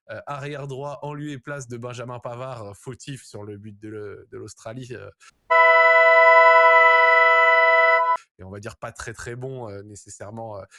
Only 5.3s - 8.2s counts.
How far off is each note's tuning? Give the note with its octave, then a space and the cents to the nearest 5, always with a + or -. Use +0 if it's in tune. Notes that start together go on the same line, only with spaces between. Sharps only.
B4 +0 E5 +0 B5 +20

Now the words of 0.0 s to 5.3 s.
arrière droit en lieu et place de Benjamin Pavard, fautif sur le but de l'Australie euh,